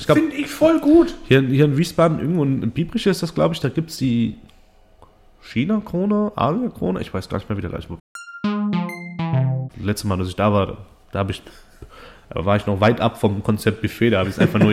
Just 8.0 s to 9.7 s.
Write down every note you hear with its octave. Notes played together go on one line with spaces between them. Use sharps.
F6
G#3
F3
C7
E3
C3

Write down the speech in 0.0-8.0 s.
Finde ich voll gut. hier, hier in Wiesbaden, irgendwo in Biebrich ist das, glaube ich, da gibt's die China-Krone, Asia-Krone. Ich weiß gar nicht mehr, wie der gleich.